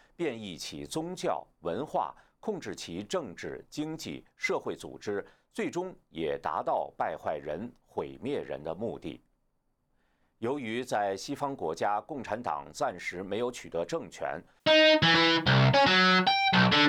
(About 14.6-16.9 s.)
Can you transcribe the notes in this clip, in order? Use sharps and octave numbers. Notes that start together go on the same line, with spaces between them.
D#4
E3
E3
C2
C#4
F#3
G5
B1
D3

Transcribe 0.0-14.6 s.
变异其宗教文化，控制其政治经济社会组织，最终也达到败坏人、毁灭人的目的。由于在西方国家共产党暂时没有取得政权，